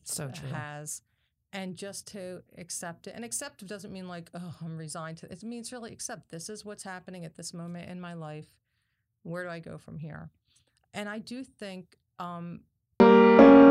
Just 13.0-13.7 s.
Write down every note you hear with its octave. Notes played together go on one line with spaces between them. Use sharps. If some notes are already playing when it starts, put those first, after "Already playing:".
Already playing: G3 A#3
A#3 C#4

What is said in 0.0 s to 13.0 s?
So has. And just to accept it, and accept doesn't mean like, oh, I'm resigned to it. It means really accept this is what's happening at this moment in my life. Where do I go from here? And I do think um,